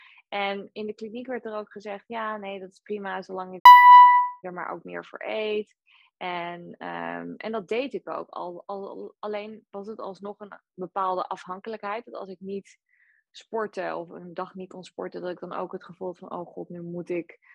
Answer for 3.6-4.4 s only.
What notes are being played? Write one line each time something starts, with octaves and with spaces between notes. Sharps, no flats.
B5